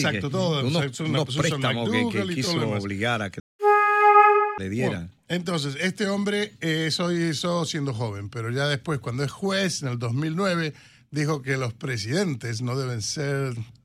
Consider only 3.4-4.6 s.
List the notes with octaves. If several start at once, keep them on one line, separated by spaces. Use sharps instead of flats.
G#4